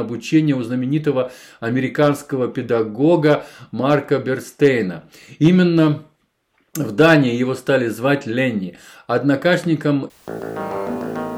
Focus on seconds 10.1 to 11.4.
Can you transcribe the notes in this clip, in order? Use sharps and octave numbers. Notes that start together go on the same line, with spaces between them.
A1
A1
D#3 G3
G2
A1 B3
A1
D#3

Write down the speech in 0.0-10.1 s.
обучение у знаменитого американского педагога Марка Берстейна. Именно в Дании его стали звать Ленни. Однокашникам